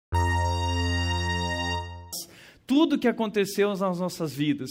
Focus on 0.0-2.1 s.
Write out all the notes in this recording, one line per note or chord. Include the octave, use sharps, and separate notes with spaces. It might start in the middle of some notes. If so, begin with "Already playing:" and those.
F2 A#5